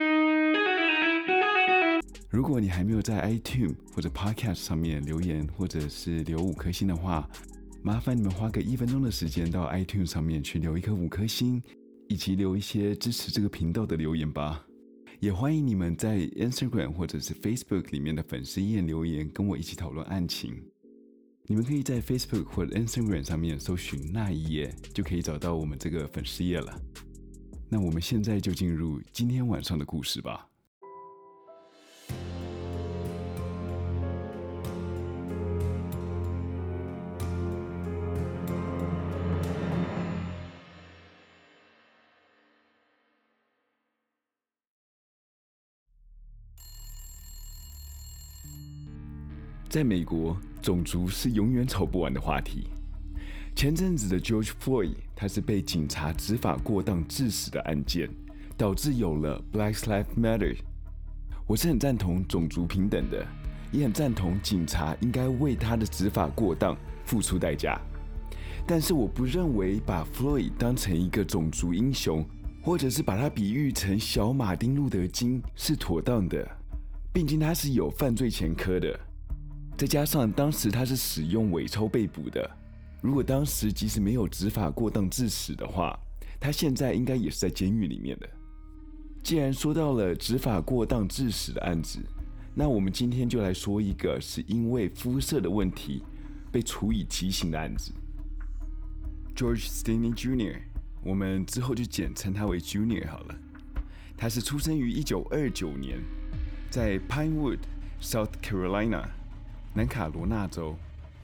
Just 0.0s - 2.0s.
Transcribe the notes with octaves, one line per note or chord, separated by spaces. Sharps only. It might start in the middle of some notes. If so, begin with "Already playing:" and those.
Already playing: D#4
G#4
F#4
E4
D#4
E4
F#4
G#4
F#4
F#4
E4